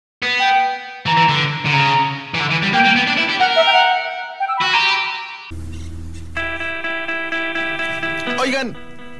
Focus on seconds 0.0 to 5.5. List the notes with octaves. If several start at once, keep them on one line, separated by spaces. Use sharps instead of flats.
B3
G5
E3 A#5
E3
D3
D3
C#3 A#5
E3
D3
E3
G3
A#3 G5
A#3
B3
D4
E4
G4
A#4 F#5
E5
G5
F#5
G5
E6
B5
F#4
G4 A#5
B5